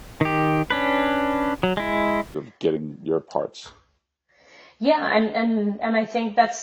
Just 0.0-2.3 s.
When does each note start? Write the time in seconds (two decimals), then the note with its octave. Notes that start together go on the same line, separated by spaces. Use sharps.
0.21 D#3 G4
0.71 C#4 D4 B4
1.63 F#3
1.77 G#3 E4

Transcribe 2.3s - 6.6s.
of getting your parts. Yeah, and, and, and I think that's,